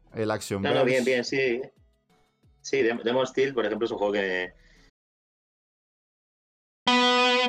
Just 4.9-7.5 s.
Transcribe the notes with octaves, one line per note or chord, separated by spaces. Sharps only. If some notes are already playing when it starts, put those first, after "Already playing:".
B3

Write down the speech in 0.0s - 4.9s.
El Action No, no, bien, bien, sí. Sí, Demon Steel, por ejemplo, es un juego que,